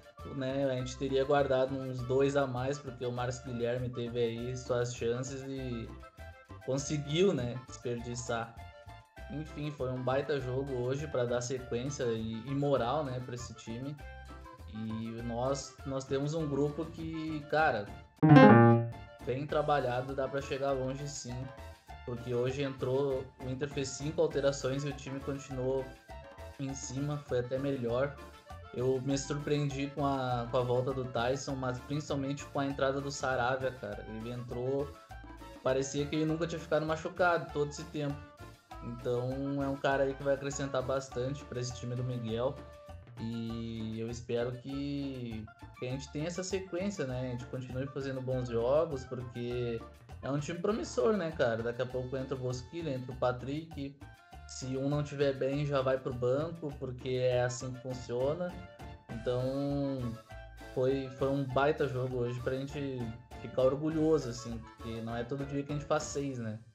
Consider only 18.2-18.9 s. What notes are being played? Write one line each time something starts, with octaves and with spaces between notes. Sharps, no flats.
D#3
D3
C4
G#3
A#2